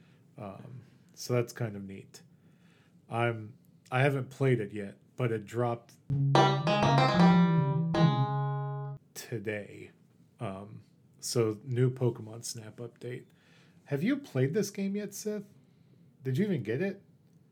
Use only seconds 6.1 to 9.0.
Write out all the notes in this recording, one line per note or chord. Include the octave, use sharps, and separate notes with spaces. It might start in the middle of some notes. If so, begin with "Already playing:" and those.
Already playing: C#3
G3
E3
C#3 G#3
C#3 A#3
C4
G#3
F3
G3
F3
E3
C#3
E3
E3 G#3
C#3
C3
C#3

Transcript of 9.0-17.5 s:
today. Um, so new pokemon snap update. Have you played this game yet seth? Did you even get it